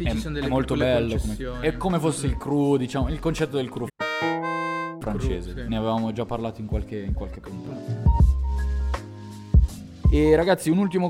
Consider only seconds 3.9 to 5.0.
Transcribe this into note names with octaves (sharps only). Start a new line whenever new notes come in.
D#4 A#4
E3
C5